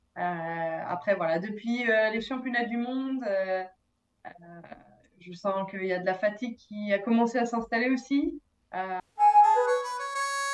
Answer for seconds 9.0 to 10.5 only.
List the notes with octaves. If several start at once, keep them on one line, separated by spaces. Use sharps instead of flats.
A4 G#5
G#5
G#4 A5
B4
C#5
B4
C#5
C#5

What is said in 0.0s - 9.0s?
Euh, après, voilà, depuis euh, les championnats du monde, euh, je sens qu'il y a de la fatigue qui a commencé à s'installer aussi.